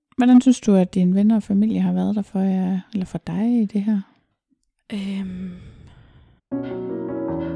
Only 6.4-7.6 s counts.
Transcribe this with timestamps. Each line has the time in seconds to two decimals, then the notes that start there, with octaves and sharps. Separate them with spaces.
6.51 B2 C#4
6.71 F#3
6.89 A#3 E4
7.08 C#4 E4
7.28 E2